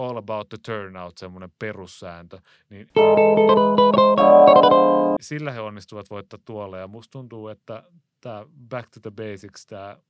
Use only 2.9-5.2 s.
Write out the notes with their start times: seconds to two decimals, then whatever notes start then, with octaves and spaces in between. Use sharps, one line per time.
2.96 G#2 E3 G#3 A4
3.17 A4
3.37 A4
3.49 C5
3.57 B4
3.78 B4
3.94 C#5
3.98 C5
4.18 D3 F3 G#3 B3 C#5
4.48 C#5
4.56 C5
4.63 B4
4.71 C5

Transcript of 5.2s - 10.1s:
sillä he onnistuvat voittaa tuolla. Ja musta tuntuu, että tämä back to the basics, tämä